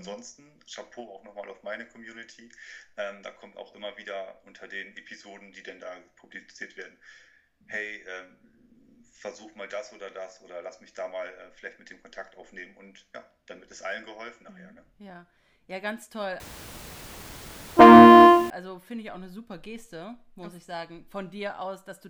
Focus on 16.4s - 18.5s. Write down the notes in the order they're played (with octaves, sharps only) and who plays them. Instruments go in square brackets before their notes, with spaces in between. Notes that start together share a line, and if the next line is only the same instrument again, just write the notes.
[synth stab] A#3 D#4 [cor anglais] F4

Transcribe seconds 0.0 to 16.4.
ansonsten, Chapeau auch nochmal auf meine Community. Ähm, da kommt auch immer wieder unter den Episoden, die denn da publiziert werden, hey, ähm, versuch mal das oder das oder lass mich da mal äh, vielleicht mit dem Kontakt aufnehmen und ja, damit ist allen geholfen nachher. Ne? Ja. Ja, ganz toll.